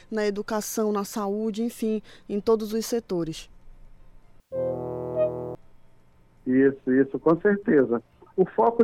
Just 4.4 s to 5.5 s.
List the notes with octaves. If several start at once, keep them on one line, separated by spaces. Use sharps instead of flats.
E2 B2 C5
D#5